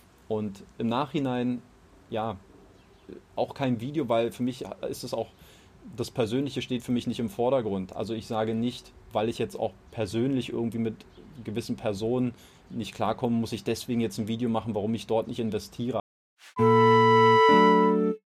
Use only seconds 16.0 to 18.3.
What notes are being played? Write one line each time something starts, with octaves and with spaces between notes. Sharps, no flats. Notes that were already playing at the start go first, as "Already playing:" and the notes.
A#2 A4 B5
F#3 A3 D4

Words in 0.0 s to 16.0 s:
Und im Nachhinein, ja, auch kein Video, weil für mich ist es auch, das Persönliche steht für mich nicht im Vordergrund. Also ich sage nicht, weil ich jetzt auch persönlich irgendwie mit gewissen Personen nicht klarkomme, muss ich deswegen jetzt ein Video machen, warum ich dort nicht investiere.